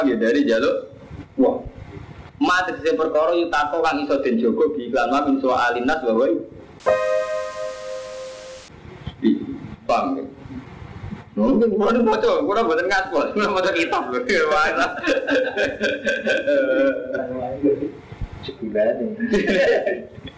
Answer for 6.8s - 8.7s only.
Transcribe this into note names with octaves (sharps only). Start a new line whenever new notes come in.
C5 D#5